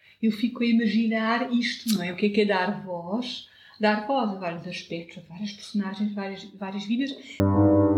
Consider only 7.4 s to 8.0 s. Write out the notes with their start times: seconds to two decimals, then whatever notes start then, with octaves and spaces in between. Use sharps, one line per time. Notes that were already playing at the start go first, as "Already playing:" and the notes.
Already playing: G2
7.54 G#2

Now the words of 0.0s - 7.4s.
Eu fico a imaginar isto, não é? O que é que é dar voz? Dar voz a vários aspectos, a várias personagens, várias, várias vidas,